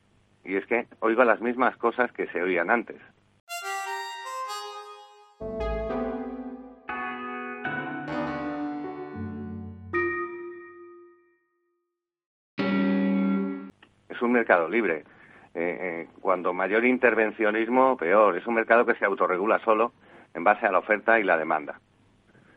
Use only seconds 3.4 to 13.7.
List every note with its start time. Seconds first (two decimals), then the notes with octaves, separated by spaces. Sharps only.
3.50 F5
3.64 G4
3.86 A#5
4.25 C5
4.48 G#4
5.41 G1 A3
5.59 A1 G#4
5.89 B3 C4 G4
6.89 B3 F#4 G#4
7.65 D3 C4 E4 F#4 F#5
8.08 D#2 B3 D4 D5
8.27 D3
8.84 F#4
9.13 F#2 A3
9.93 F4 D#6 A#6 D7
12.59 G3 C#4